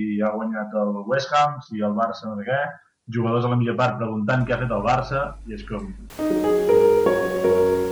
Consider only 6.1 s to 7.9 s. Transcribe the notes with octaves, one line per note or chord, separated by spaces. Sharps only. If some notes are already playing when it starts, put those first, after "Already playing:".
D#4
F#3
G#4
G#2 A#4
F#3 C#5
F#2 A#4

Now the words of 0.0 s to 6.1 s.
ha guanyat el West Ham, si el Barça no sé què, jugadors a la mitja part preguntant què ha fet el Barça, i és com,